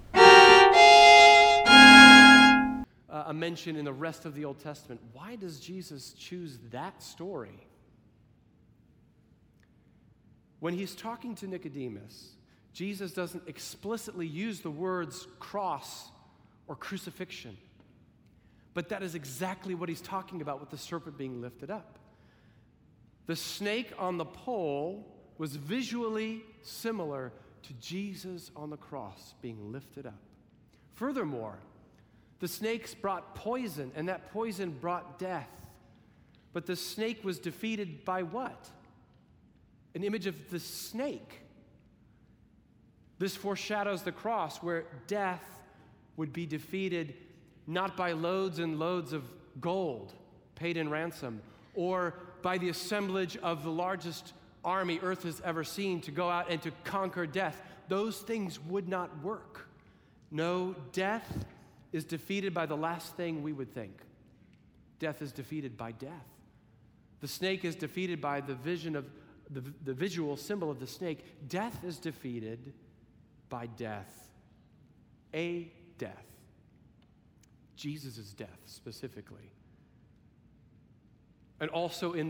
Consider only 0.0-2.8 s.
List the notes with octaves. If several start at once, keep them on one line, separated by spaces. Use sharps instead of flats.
F#4 G4 A#4 G5 A5 F6
G#4 F5
D2 C4 F5 G#5 F6 G#6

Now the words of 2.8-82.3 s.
uh, a mention in the rest of the Old Testament. Why does Jesus choose that story? When he's talking to Nicodemus, Jesus doesn't explicitly use the words cross or crucifixion. But that is exactly what he's talking about with the serpent being lifted up. The snake on the pole was visually similar to Jesus on the cross being lifted up. Furthermore, the snakes brought poison, and that poison brought death. But the snake was defeated by what? An image of the snake. This foreshadows the cross, where death would be defeated not by loads and loads of gold paid in ransom, or by the assemblage of the largest army earth has ever seen to go out and to conquer death. Those things would not work. No, death is defeated by the last thing we would think death is defeated by death. The snake is defeated by the vision of the, the visual symbol of the snake. Death is defeated by death. A death. Jesus' death specifically. And also in